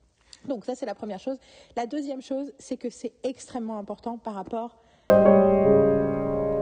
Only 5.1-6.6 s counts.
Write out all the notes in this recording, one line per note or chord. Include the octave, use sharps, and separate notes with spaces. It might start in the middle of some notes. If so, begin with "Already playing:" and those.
Already playing: G3 C5 D#5
G3 C#5
C#3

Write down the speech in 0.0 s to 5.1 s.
Donc ça, c'est la première chose. La deuxième chose, c'est que c'est extrêmement important par rapport